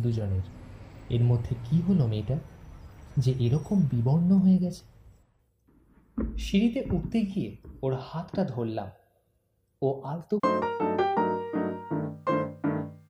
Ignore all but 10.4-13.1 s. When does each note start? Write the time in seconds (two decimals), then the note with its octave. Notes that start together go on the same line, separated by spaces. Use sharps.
10.43 G2 F#3 A3 D#4 C5 C6
10.62 A#4 A#5
10.80 G2 F#3 A3 D#4 A4 A5
10.98 G4 G5
11.17 G2 F#3 A3 D#4 A#4 A#5
11.53 G2 F#3 A3 D#4
11.90 G2 D#3 A3
12.27 G2 D#3 A3 C5 C6
12.64 G2 D#3 A3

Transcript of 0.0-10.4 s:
দুজনের। এর মধ্যে কি হলো মেয়েটা? যে এরকম বিবর্ণ হয়ে গেছে? সিঁড়িতে উঠতে গিয়ে ওর হাতটা ধরলাম। ও আলতো